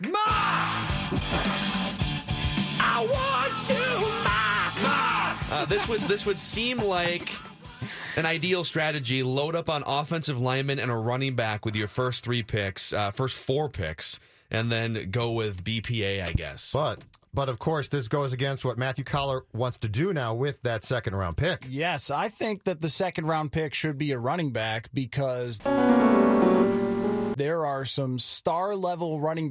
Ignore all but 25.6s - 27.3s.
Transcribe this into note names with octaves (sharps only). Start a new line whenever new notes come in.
B2 C#4
B3
A#3
A3
G3
G3
F#3
A#2 G3
G#3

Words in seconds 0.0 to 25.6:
Mock. I want to mock. Mock. Uh, this would this would seem like an ideal strategy. Load up on offensive linemen and a running back with your first three picks, uh, first four picks, and then go with BPA, I guess. But but of course this goes against what Matthew Coller wants to do now with that second round pick. Yes, I think that the second round pick should be a running back because